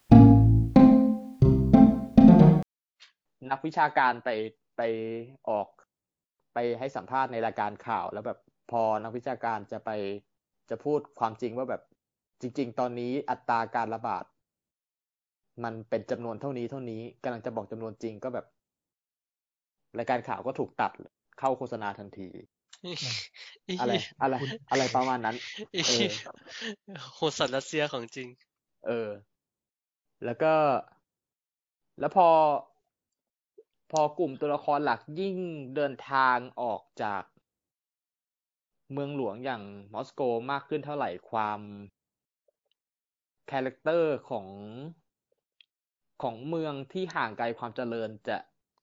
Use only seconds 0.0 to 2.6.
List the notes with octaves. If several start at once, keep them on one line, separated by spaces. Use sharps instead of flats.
A1 A2 A#3 C#4
A3 C4
C2 C3
A3 C4
A3 C4
F3 A3
D#3 F#3